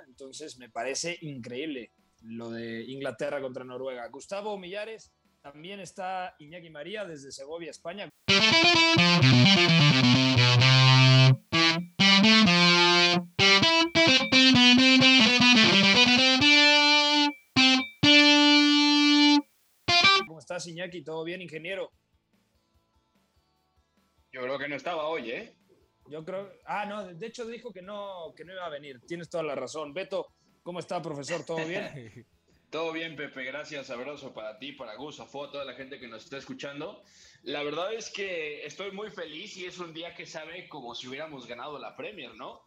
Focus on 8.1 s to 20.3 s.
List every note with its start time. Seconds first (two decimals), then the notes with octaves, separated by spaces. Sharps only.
8.29 G3
8.40 A3
8.52 E4
8.64 F4
8.75 E4
8.98 F3
9.22 C3
9.33 B2
9.45 G3
9.56 F3
9.68 E3
9.80 D3
9.91 C3
10.03 B2
10.15 C3
10.38 B2
10.60 C3
11.53 E3
12.00 G3
12.23 A3
12.46 F3
13.40 G3
13.63 E4
13.97 E4
14.09 C4
14.33 C4
14.55 B3
14.78 C4
15.02 C4
15.20 A3
15.25 B3
15.40 B3
15.55 A3
15.64 F3
15.71 G3
15.83 G3
15.95 B3
16.07 B3
16.18 C4
16.41 D4
17.57 C4
18.04 D4
19.89 F4
20.04 G4